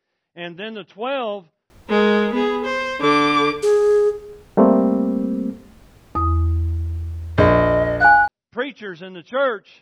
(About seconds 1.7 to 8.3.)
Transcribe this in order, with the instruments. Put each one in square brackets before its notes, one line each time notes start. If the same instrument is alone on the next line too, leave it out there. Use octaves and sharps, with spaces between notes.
[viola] G#3 A#4
B3 G#4
C5
D3 D6
[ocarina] G#4
[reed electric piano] G3 A3 A#3 C4
[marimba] E2 D#6
[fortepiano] A#1 [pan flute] D#5
[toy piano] F5 G#5 [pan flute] F#6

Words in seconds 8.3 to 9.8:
preachers in the church,